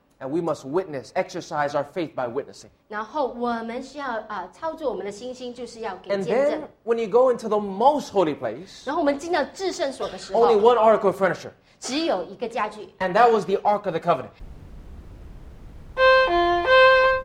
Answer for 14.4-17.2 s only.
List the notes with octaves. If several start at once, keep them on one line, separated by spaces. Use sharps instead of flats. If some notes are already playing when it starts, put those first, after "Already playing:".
C5
F4
C5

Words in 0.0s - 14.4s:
And we must witness, exercise our faith by witnessing. 然后我们需要啊、操作我们的信心，就是要给 And 见证 then。when you go into the most holy place, 然后我们进到至圣所的时 only 候， one article of furniture, 只有一个家具， and that was the Ark of the Covenant.